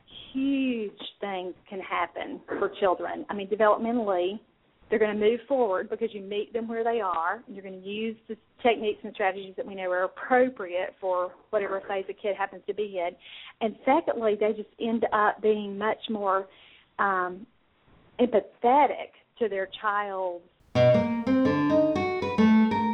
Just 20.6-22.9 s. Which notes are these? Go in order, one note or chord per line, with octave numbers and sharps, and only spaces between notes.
B2
A#3
C4
D3
D#4
F#4
B4
A3
A#4